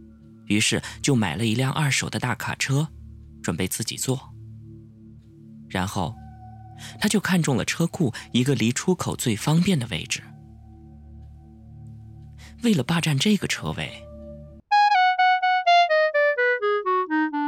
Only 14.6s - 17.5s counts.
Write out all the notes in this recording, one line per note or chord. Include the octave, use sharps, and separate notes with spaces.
G#5
G#5
F#5
F#5
F#5
F5
D#5
D5
B4
G#4
F#4
D#4
D4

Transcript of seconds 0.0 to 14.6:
于是就买了一辆二手的大卡车，准备自己做。然后，他就看中了车库一个离出口最方便的位置。为了霸占这个车位，